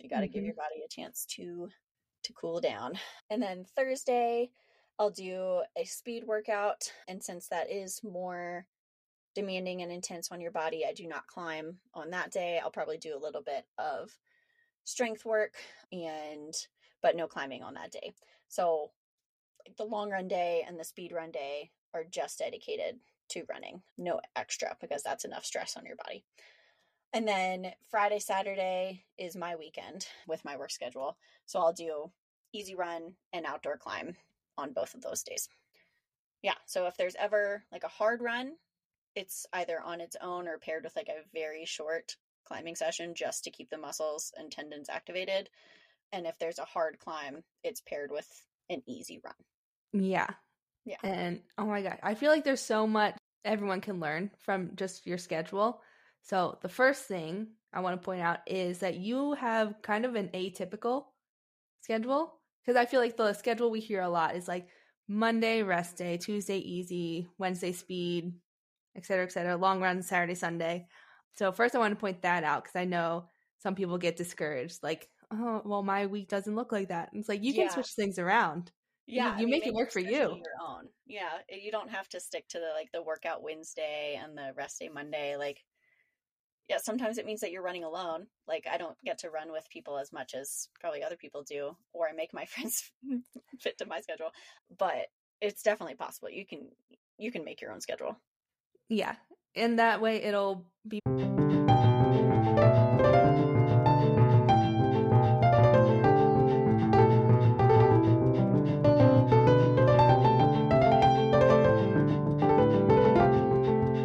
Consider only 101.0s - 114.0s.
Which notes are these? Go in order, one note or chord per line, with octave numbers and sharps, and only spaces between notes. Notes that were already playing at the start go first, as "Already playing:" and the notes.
C3
G3
D3
D3
B2 G5
B2
C3
A3
A2
A3
D5
B2 E5
B2
C3
C5
D5
C3 F5
D3
D3
B2
B2
D3 A5
A3
B2
B2
A2 G5
A2
C3
A3
B2
B2
B2 F5
D5
B2
D5
A2 C5
A3
D3 G4
A3
C3
A3
A2
A2
G4
B2 A4
B2
B2
B2
B2 G4
A4
B2 G4
B2 E4
B2
C3
G3
D3
D3
B2 D4
B2 C4
B2
B2 A4
D3 B4
D3
B2 C5
D5
B2 A5
C3 G5
A3 A5
D3 G5
A3
C3 E5
F5
A3
G5
C3 G5
A3
C3 D5
C5
A3 D5
A2 C5
G3
D3
D3
D3
D3 G4
A4
A2 B4
G3
C3 A4
B4
A3 A4
F4
C3 G4
C3
C3
A3
C3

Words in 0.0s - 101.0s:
You got to mm-hmm. give your body a chance to to cool down. And then Thursday, I'll do a speed workout. And since that is more demanding and intense on your body, I do not climb on that day. I'll probably do a little bit of strength work and but no climbing on that day. So the long run day and the speed run day are just dedicated to running, no extra because that's enough stress on your body. And then Friday, Saturday is my weekend with my work schedule. So I'll do easy run and outdoor climb on both of those days. Yeah. So if there's ever like a hard run, it's either on its own or paired with like a very short climbing session just to keep the muscles and tendons activated. And if there's a hard climb, it's paired with an easy run. Yeah. Yeah. And oh my God, I feel like there's so much everyone can learn from just your schedule. So, the first thing I want to point out is that you have kind of an atypical schedule because I feel like the schedule we hear a lot is like Monday rest day, Tuesday easy, Wednesday speed, et cetera, et cetera. Long run Saturday, Sunday. So first, I want to point that out because I know some people get discouraged. Like, oh, well, my week doesn't look like that. And it's like you can Yeah. switch things around. Yeah, you mean, make it work for you. Your own. Yeah, you don't have to stick to the like the workout Wednesday and the rest day Monday. Like, yeah, sometimes it means that you're running alone. Like, I don't get to run with people as much as probably other people do, or I make my friends fit to my schedule. But it's definitely possible. You can you can make your own schedule. Yeah. And that way it'll be